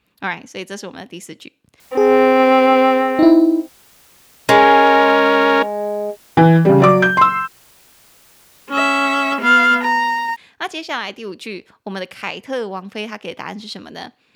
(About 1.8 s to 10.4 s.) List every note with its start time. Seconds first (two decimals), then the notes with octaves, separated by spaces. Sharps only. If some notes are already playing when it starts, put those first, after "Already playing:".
1.97 C4 G#4
3.19 D#4 E4
4.49 G#3 C#4 A#4
6.37 E3
6.65 C#3 G3
6.80 F#3 D5 D6
7.02 G6
7.17 C6 E6
8.70 C#4 E5
9.41 B3 F5
9.84 A#5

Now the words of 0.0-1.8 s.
All right，所以这是我们的第四句。